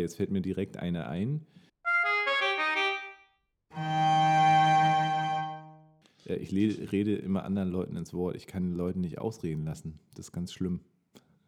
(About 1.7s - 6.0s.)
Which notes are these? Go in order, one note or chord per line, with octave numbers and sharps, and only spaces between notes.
F5
G#4
C#5
G4
D#4
G4
D#3 G5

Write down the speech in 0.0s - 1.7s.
Jetzt fällt mir direkt eine ein.